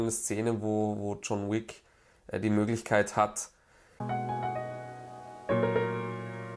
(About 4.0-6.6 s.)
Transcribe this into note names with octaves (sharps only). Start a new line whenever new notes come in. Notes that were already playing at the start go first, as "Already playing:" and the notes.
Already playing: B2 G#3 G#5
F#5
G#5
F#5
D#5
A#2 F#3 C#5
A#4
A#4